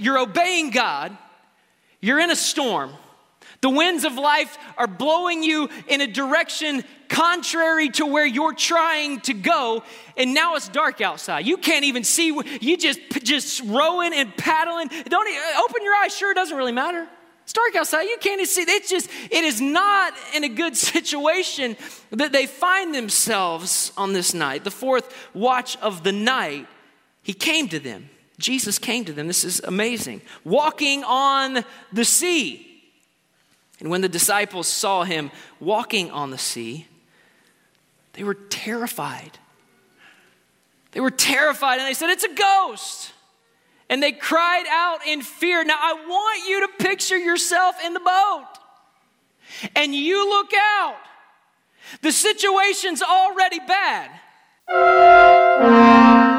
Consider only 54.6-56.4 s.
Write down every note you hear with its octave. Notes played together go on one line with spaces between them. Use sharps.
F#4 C5 E5 F5
A#3 C4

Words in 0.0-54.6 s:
You're obeying God, you're in a storm. The winds of life are blowing you in a direction contrary to where you're trying to go, and now it's dark outside. You can't even see. You just just rowing and paddling. Don't even, uh, open your eyes. Sure, it doesn't really matter. It's dark outside. You can't even see. It's just it is not in a good situation that they find themselves on this night, the fourth watch of the night. He came to them. Jesus came to them. This is amazing. Walking on the sea. And when the disciples saw him walking on the sea, they were terrified. They were terrified and they said, It's a ghost. And they cried out in fear. Now, I want you to picture yourself in the boat. And you look out. The situation's already bad.